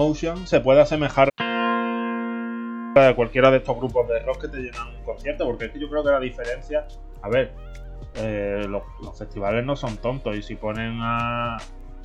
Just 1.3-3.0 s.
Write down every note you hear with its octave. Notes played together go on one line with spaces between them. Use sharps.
A#3 F4 C5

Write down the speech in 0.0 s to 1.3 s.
Ocean se puede asemejar